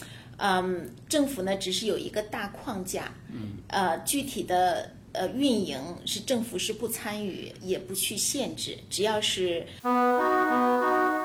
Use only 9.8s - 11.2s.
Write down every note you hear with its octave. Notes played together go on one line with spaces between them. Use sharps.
B3
D#4 F#4
B3
D#4 F#4